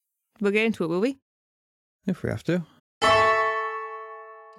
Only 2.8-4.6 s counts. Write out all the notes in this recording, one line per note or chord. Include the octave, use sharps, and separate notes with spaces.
A4 E5 G#5 C#6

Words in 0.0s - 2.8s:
we'll get into it, will we? if we have to,